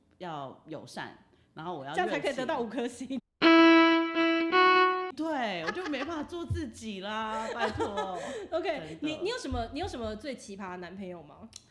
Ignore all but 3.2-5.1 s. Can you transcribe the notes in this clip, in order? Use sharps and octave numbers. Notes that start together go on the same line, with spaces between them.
E4
E4
F#4